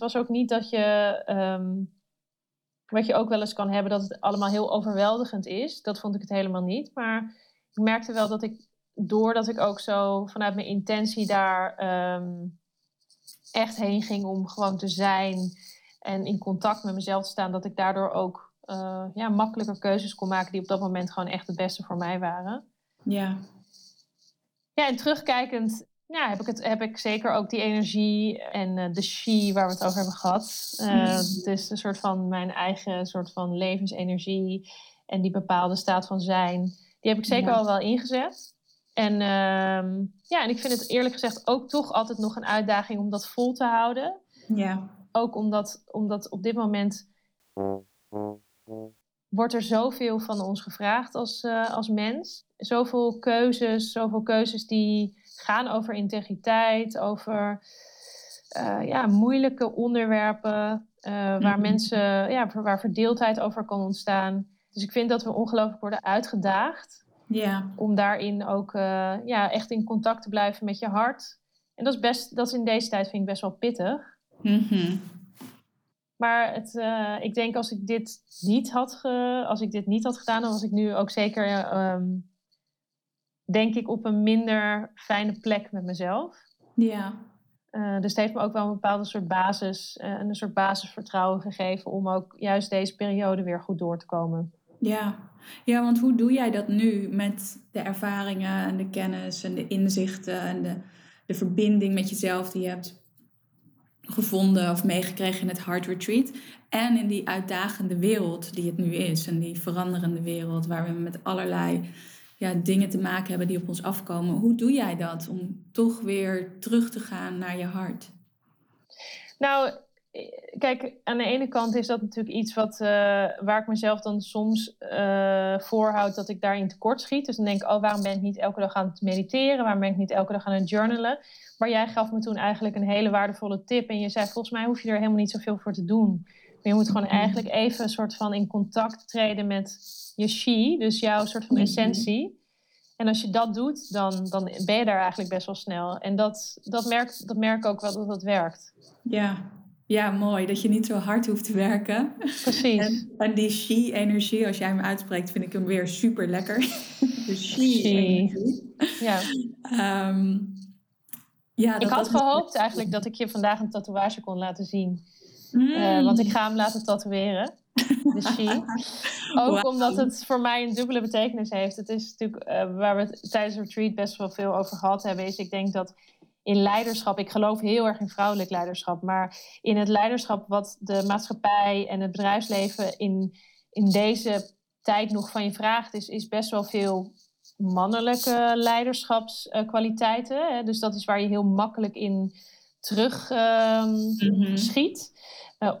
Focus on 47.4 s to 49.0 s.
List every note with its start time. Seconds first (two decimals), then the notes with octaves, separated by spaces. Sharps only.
47.57 G2
48.13 G#2
48.68 A2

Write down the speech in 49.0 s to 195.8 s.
wordt er zoveel van ons gevraagd als, eh, als mens. Zoveel keuzes, zoveel keuzes die gaan over integriteit, over eh, ja, moeilijke onderwerpen, eh, waar Mhm. mensen, ja, waar verdeeldheid over kan ontstaan. Dus ik vind dat we ongelooflijk worden uitgedaagd Ja. om daarin ook ja, echt in contact te blijven met je hart. En dat is best, dat is in deze tijd vind ik best wel pittig. Mhm. Maar het, eh, ik denk als ik dit niet had, ge, als ik dit niet had gedaan, dan was ik nu ook zeker, ehm, denk ik, op een minder fijne plek met mezelf. Ja. Eh, dus het heeft me ook wel een bepaalde soort basis, eh, een soort basisvertrouwen gegeven om ook juist deze periode weer goed door te komen. Ja. ja, want hoe doe jij dat nu met de ervaringen en de kennis en de inzichten en de, de verbinding met jezelf die je hebt gevonden of meegekregen in het Heart Retreat en in die uitdagende wereld die het nu is en die veranderende wereld waar we met allerlei ja, dingen te maken hebben die op ons afkomen. Hoe doe jij dat om toch weer terug te gaan naar je hart? Nou, kijk, aan de ene kant is dat natuurlijk iets wat, uh, waar ik mezelf dan soms uh, voorhoud dat ik daarin tekort schiet. Dus dan denk ik, oh, waarom ben ik niet elke dag aan het mediteren? Waarom ben ik niet elke dag aan het journalen? Maar jij gaf me toen eigenlijk een hele waardevolle tip. En je zei, volgens mij hoef je er helemaal niet zoveel voor te doen. Maar je moet gewoon eigenlijk even een soort van in contact treden met je chi, dus jouw soort van essentie. En als je dat doet, dan, dan ben je daar eigenlijk best wel snel. En dat, dat, merk, dat merk ik ook wel dat dat werkt. Ja. ja, mooi. Dat je niet zo hard hoeft te werken. Precies. En, die chi-energie, als jij hem uitspreekt, vind ik hem weer super lekker. De chi-energie. Ja. Um, ja, ik had gehoopt eigenlijk dat ik je vandaag een tatoeage kon laten zien. Uh, want ik ga hem laten tatoeëren. De chi. Ook omdat het voor mij een dubbele betekenis heeft. Het is natuurlijk uh, waar we het tijdens het retreat best wel veel over gehad hebben. Is ik denk dat in leiderschap, ik geloof heel erg in vrouwelijk leiderschap. Maar in het leiderschap wat de maatschappij en het bedrijfsleven in, in deze tijd nog van je vraagt, is, is best wel veel mannelijke leiderschapskwaliteiten. Dus dat is waar je heel makkelijk in terug um, schiet. Uh,